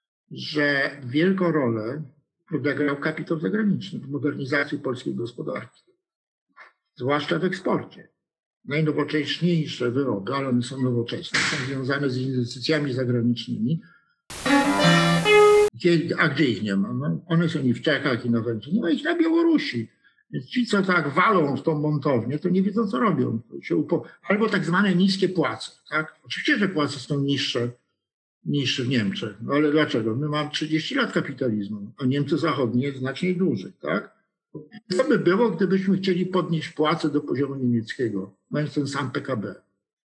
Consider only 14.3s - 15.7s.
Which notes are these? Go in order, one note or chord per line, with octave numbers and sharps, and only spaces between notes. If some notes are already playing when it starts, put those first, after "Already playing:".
B3 C#4
G2
E3 C4 D5
G#4